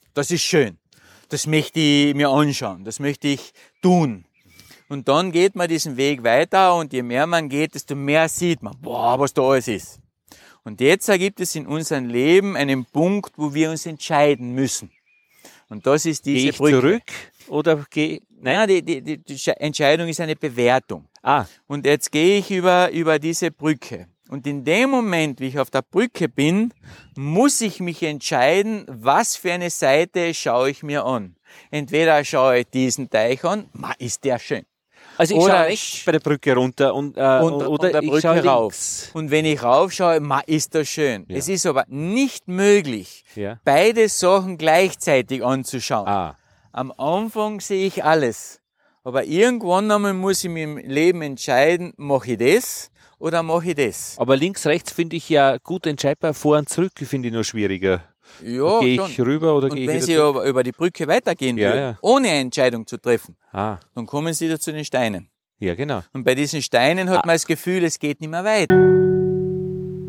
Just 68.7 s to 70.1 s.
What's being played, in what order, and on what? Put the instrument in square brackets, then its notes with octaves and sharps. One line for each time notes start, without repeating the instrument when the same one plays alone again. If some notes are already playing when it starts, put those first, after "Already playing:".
Already playing: [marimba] G2 D3 F#3 F#4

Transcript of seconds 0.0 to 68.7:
Das ist schön das möchte ich mir anschauen, das möchte ich tun. Und dann geht man diesen Weg weiter und je mehr man geht, desto mehr sieht man, boah, was da alles ist. Und jetzt ergibt es in unserem Leben einen Punkt, wo wir uns entscheiden müssen. Und das ist diese geh ich Brücke. zurück oder gehe Nein, die, die, die, die Entscheidung ist eine Bewertung. Ah. Und jetzt gehe ich über, über diese Brücke. Und in dem Moment, wie ich auf der Brücke bin, muss ich mich entscheiden, was für eine Seite schaue ich mir an. Entweder schaue ich diesen Teich an, ma, ist der schön. Also ich oder schaue rechts bei der Brücke runter und, äh, und oder der Brücke ich rauf. Links. Und wenn ich raufschaue, ma, ist das schön. Ja. Es ist aber nicht möglich, ja. beide Sachen gleichzeitig anzuschauen. Ah. Am Anfang sehe ich alles. Aber irgendwann einmal muss ich mir im Leben entscheiden, mache ich das oder mache ich das? Aber links, rechts finde ich ja gut entscheidbar, vor und zurück finde ich noch schwieriger. Ja, gehe ich rüber oder gehe ich wenn Sie aber über die Brücke weitergehen ja, würden, ja. ohne eine Entscheidung zu treffen, ah. dann kommen Sie da zu den Steinen. Ja, genau. Und bei diesen Steinen hat ah. man das Gefühl, es geht nicht mehr weiter.